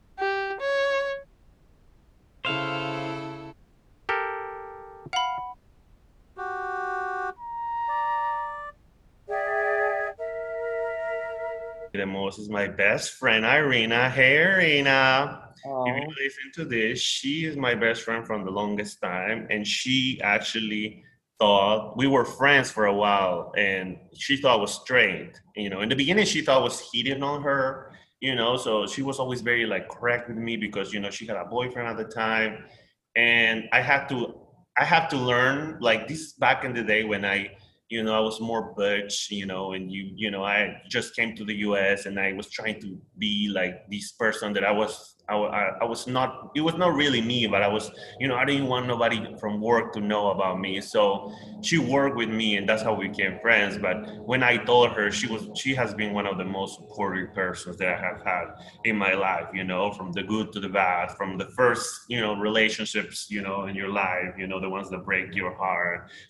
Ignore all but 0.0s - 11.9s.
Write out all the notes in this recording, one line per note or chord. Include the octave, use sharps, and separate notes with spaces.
G4
C#5
C#3 E4 A4 C5 F5
G4 A4 A#4
F5 F#5 B5
F#4 G4
A#5
D5
G#4 D5 E5 G5
A#4 E5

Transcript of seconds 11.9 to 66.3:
the most is my best friend, Irina. Hey, Irina. If you listen to this, she is my best friend from the longest time. And she actually thought we were friends for a while and she thought was straight. You know, in the beginning, she thought was hitting on her, you know, so she was always very like correct with me because, you know, she had a boyfriend at the time. And I had to, I have to learn like this back in the day when I, you know, I was more butch, you know, and you, you know, I just came to the U.S. and I was trying to be like this person that I was, I, I, I was not, it was not really me, but I was, you know, I didn't want nobody from work to know about me. So she worked with me, and that's how we became friends. But when I told her, she was, she has been one of the most supportive persons that I have had in my life. You know, from the good to the bad, from the first, you know, relationships, you know, in your life, you know, the ones that break your heart